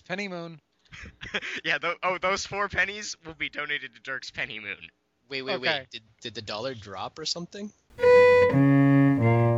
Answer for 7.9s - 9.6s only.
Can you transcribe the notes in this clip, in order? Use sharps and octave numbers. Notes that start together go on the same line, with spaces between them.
B4
C#3
A#2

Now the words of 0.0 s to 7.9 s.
Penny Moon. yeah, th- oh, those four pennies will be donated to Dirk's Penny Moon. Wait, wait, Okay. wait. Did did the dollar drop or something?